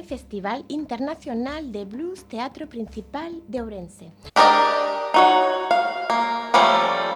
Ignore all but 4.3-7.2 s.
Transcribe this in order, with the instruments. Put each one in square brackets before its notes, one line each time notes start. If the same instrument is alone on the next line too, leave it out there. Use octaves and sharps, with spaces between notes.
[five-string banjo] D4 G4 A#4 D5 D#5
D#4 F#4 C#5
F5
A#3
F3 G3 A3 A#3 C#4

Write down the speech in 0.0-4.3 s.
Festival Internacional de Blues Teatro Principal de Ourense.